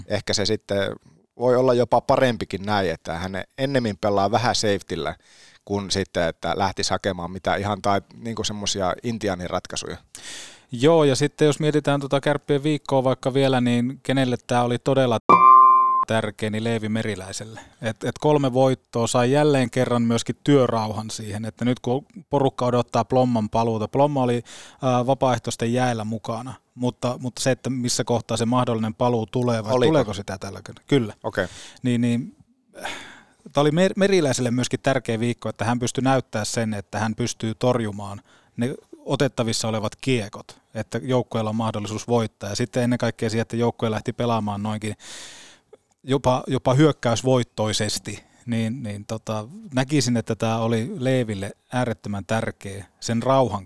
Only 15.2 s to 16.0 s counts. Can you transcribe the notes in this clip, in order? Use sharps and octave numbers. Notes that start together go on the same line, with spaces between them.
C6 D6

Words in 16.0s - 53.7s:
tärkeä, niin Leevi Meriläiselle. Et, et kolme voittoa sai jälleen kerran myöskin työrauhan siihen, että nyt kun porukka odottaa Plomman paluuta, Plomma oli ää, vapaaehtoisten jäällä mukana, mutta, mutta se, että missä kohtaa se mahdollinen paluu tulee, vai Oliko? tuleeko sitä tällä Kyllä. Okay. Niin, niin Tämä oli Meriläiselle myöskin tärkeä viikko, että hän pystyi näyttää sen, että hän pystyy torjumaan ne otettavissa olevat kiekot, että joukkueella on mahdollisuus voittaa. Ja sitten ennen kaikkea siihen, että joukkue lähti pelaamaan noinkin jopa, jopa hyökkäysvoittoisesti, niin, niin tota, näkisin, että tämä oli Leeville äärettömän tärkeä sen rauhan